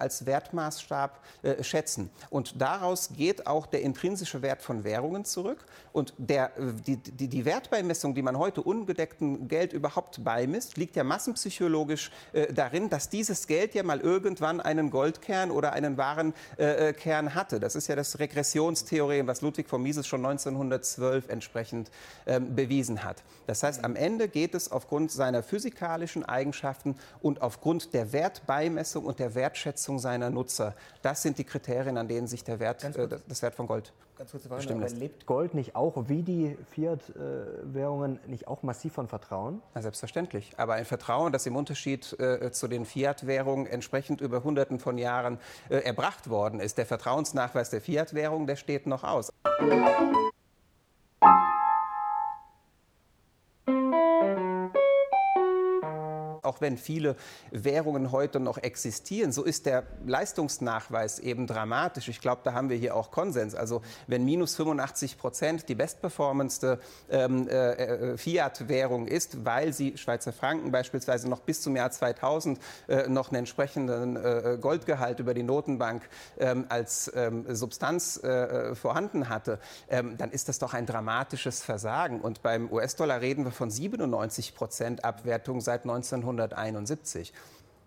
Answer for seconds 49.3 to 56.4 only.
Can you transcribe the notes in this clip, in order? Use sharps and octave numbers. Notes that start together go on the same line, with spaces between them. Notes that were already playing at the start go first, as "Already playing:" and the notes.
D5 E6
D3 A3 A#4
F#3 B3 F#4 A#4 D7
C#5 E5 F5 A5
C#4 E4
A3 B5
G#5 A5 C6 D#6 E6
C4
E4
G3
F#3
C#5
G5
F#4
D#3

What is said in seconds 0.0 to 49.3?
als Wertmaßstab äh, schätzen. Und daraus daraus geht auch der intrinsische Wert von Währungen zurück. Und der, die, die, die Wertbeimessung, die man heute ungedecktem Geld überhaupt beimisst, liegt ja massenpsychologisch äh, darin, dass dieses Geld ja mal irgendwann einen Goldkern oder einen wahren äh, äh Kern hatte. Das ist ja das Regressionstheorem, was Ludwig von Mises schon 1912 entsprechend ähm, bewiesen hat. Das heißt, am Ende geht es aufgrund seiner physikalischen Eigenschaften und aufgrund der Wertbeimessung und der Wertschätzung seiner Nutzer. Das sind die Kriterien, an denen sich der Wert Wert, äh, das Wert von Gold. Ganz kurze Frage, aber lebt Gold nicht auch, wie die Fiat-Währungen, nicht auch massiv von Vertrauen? Na, selbstverständlich. Aber ein Vertrauen, das im Unterschied äh, zu den Fiat-Währungen entsprechend über Hunderten von Jahren äh, erbracht worden ist. Der Vertrauensnachweis der Fiat-Währung, der steht noch aus.